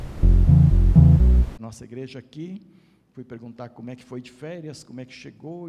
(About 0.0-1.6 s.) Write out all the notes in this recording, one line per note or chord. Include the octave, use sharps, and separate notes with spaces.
F1
E2 C#3 E3
F1
E2 C#3 E3
B1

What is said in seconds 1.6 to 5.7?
nossa igreja aqui, fui perguntar como é que foi de férias, como é que chegou